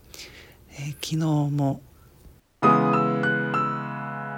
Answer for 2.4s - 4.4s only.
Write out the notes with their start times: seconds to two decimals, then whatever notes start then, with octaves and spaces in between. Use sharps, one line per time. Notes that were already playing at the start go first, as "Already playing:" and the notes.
2.62 C#3 E3 G#3 B3 D#6
2.93 E6
3.23 F#6
3.54 E6